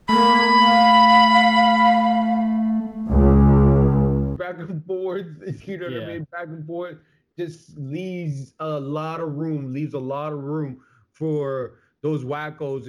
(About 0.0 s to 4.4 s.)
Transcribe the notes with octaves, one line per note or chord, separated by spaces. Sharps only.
A3 A#3 B5
F5
C#2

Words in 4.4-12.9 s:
back and forth. You know what Yeah. I mean? Back and forth just leaves a lot of room. Leaves a lot of room for those wackos